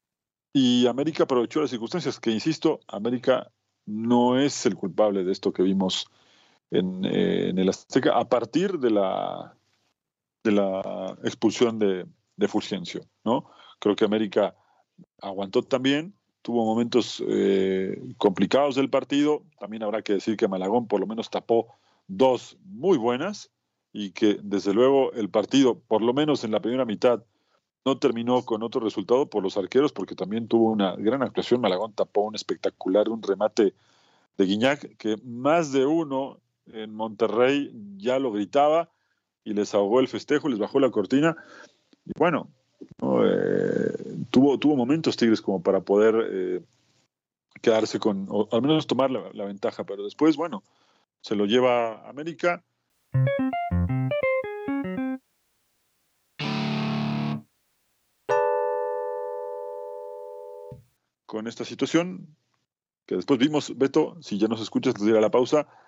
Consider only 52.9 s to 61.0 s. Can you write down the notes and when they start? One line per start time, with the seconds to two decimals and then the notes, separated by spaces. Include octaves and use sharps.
53.14 C3
53.27 C#5
53.39 C4
53.53 F5
53.71 F2
53.89 C3
54.11 D5
54.23 C5
54.44 G#4
54.68 C#4
54.84 F#3
54.97 C4
56.41 A2 D3
58.29 G#4 B4 D5 A5